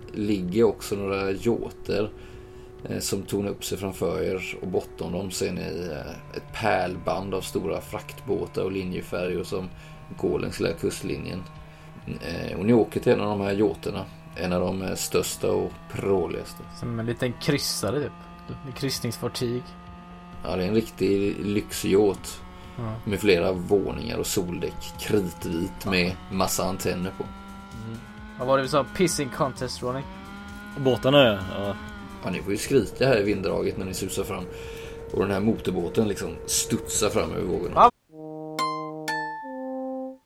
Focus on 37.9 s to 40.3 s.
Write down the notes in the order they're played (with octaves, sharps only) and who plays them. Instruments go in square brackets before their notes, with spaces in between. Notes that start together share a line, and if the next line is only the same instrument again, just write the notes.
[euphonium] D#3
[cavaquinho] C6
A5
[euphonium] C4